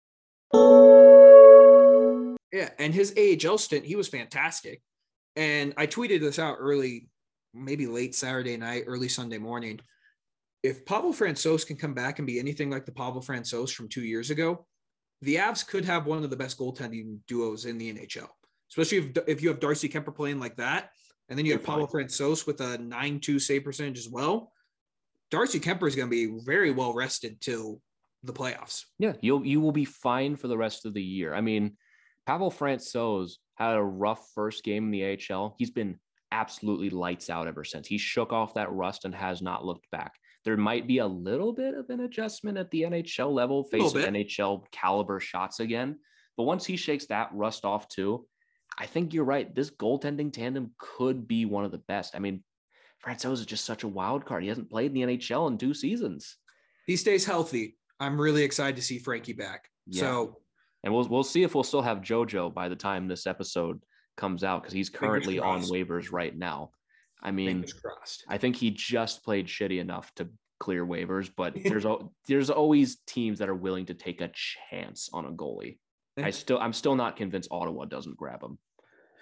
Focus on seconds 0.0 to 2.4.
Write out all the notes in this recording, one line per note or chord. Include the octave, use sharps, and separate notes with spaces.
B3 A4 C#5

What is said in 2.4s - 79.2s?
Yeah. And his AHL stint, he was fantastic. And I tweeted this out early, maybe late Saturday night, early Sunday morning. If Pavel Francouz can come back and be anything like the Pavel Francouz from two years ago, the Avs could have one of the best goaltending duos in the NHL, especially if, if you have Darcy Kuemper playing like that and then you have Pavel Francouz with a 9-2 save percentage as well. Darcy Kuemper is going to be very well rested till the playoffs. Yeah, you'll you will be fine for the rest of the year. I mean, Pavel Francouz had a rough first game in the AHL. He's been absolutely lights out ever since. He shook off that rust and has not looked back. There might be a little bit of an adjustment at the NHL level, facing NHL caliber shots again. But once he shakes that rust off too, I think you're right. This goaltending tandem could be one of the best. I mean, Francouz is just such a wild card. He hasn't played in the NHL in two seasons. He stays healthy. I'm really excited to see Frankie back. Yeah. So, and we'll we'll see if we'll still have JoJo by the time this episode comes out because he's currently on waivers right now. I mean, I think he just played shitty enough to clear waivers, but there's there's always teams that are willing to take a chance on a goalie. I still I'm still not convinced Ottawa doesn't grab him.